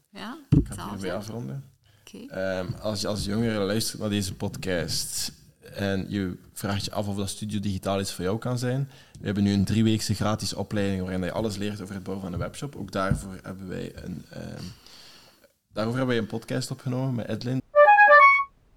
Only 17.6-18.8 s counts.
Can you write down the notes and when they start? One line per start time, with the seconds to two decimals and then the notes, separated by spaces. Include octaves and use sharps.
17.75 D5
17.86 G#5
17.97 G#5
18.09 D5
18.20 C#6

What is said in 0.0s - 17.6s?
Ja, Ik ga het hierbij afronden. Ehm, als je als jongere luistert naar deze podcast en je vraagt je af of dat Studio Digitaal iets voor jou kan zijn, we hebben nu een drieweekse gratis opleiding waarin je alles leert over het bouwen van een webshop. Ook daarvoor hebben wij een, ehm, daarover hebben wij een podcast opgenomen met Edlin.